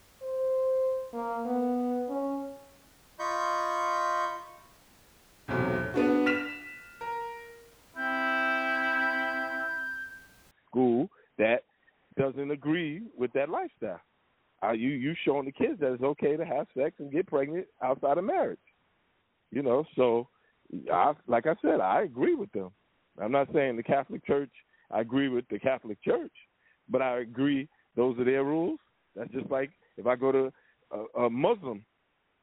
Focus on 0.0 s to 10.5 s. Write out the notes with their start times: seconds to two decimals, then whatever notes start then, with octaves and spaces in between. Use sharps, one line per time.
0.22 C5
1.13 A#3
1.46 B3
2.09 C#4
3.19 F4 D#5 B5 C#6 G6
5.48 B1 E2 A2 C3 F#3
5.94 B3 D4 F#4
6.26 F6 B6 E7 F7
7.01 A#4
7.96 C4 E4 G6